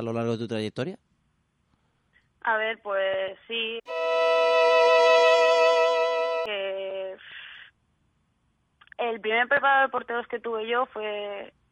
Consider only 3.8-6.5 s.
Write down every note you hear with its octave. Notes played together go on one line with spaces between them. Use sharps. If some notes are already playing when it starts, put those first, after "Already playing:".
B4 E5